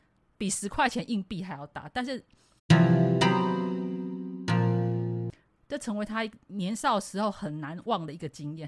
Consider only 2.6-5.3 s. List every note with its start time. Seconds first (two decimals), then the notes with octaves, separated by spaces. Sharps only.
2.70 C3 E3 F3 G3
3.21 F#3 B3 C4 C5 A#5 B5
4.48 A#2 F3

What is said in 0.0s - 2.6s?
比十块钱硬币还要大，但是